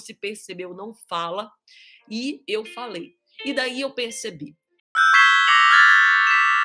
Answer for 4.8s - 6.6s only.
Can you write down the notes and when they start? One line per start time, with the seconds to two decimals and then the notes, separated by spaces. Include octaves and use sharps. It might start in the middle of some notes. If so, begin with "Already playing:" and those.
4.95 E6 F#6 G6
5.13 C#6 G#6 B6 C7 E7 G7
5.47 D6 A#6 C7 C#7 F7 F#7
5.70 F6 F#6 G#6 A6
5.89 G#6
6.27 B6 E7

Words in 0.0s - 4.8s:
se percebeu, não fala. E eu falei. E daí eu percebi,